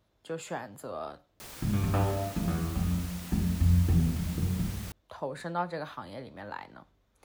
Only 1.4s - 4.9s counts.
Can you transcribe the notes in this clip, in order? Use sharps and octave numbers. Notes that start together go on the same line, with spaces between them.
G#2
G2
F#2
G2
F2
E2
F2
F2
F2
E2
F2
F#2
G2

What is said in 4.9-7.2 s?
投身到这个行业里面来呢？